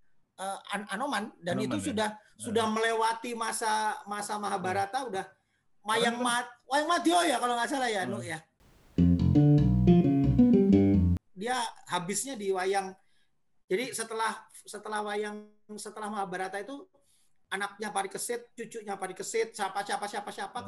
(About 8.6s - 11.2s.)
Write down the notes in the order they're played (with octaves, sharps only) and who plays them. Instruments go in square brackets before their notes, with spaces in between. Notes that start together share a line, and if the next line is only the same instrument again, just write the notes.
[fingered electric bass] F2
F1
D3
B1
F3
C#3
B1
B3
G3
G2
F2